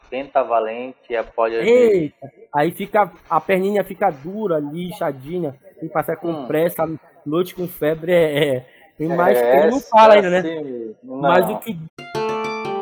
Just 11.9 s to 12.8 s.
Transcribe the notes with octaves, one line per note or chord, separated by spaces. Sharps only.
F5
A3
D5
D6
G3